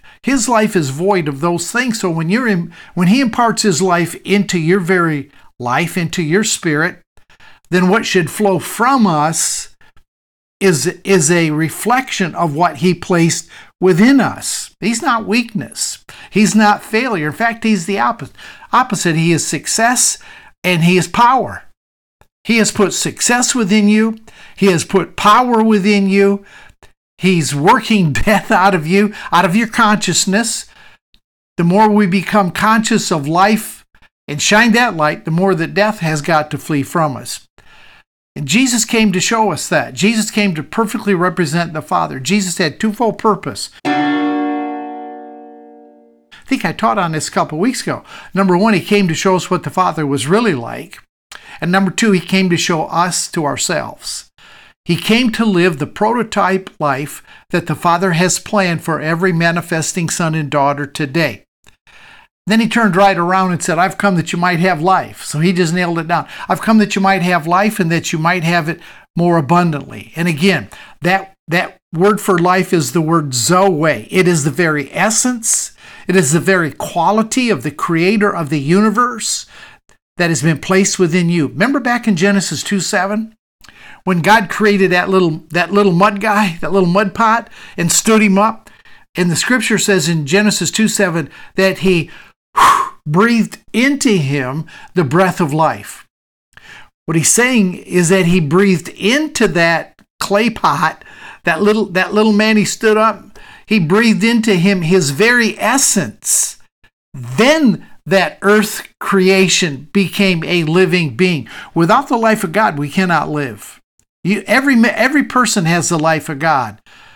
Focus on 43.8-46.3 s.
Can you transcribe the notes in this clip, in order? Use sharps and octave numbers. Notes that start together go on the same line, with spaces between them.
A#3 D4 F#4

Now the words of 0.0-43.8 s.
his life is void of those things. So when you're in, when he imparts his life into your very life, into your spirit, then what should flow from us is is a reflection of what he placed within us. He's not weakness. He's not failure. In fact, he's the opposite. Opposite, he is success and he is power. He has put success within you. He has put power within you. He's working death out of you, out of your consciousness. The more we become conscious of life and shine that light, the more that death has got to flee from us. And Jesus came to show us that. Jesus came to perfectly represent the Father. Jesus had twofold purpose.